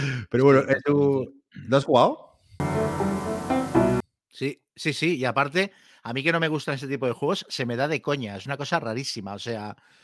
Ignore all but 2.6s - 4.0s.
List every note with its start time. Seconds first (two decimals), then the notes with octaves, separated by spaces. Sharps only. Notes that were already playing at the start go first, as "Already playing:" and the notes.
Already playing: F#1 E2 D3 F#3
2.75 A3
3.00 G3
3.25 A3
3.50 C4
3.74 C2 B2 G3 E4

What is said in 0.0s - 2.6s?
Pero bueno, eh, ¿tú lo has jugado?